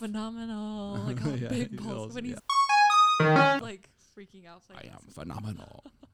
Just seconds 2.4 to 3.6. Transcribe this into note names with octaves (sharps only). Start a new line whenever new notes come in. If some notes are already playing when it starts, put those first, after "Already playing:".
C#6
G#5
D#6
D#3
C#4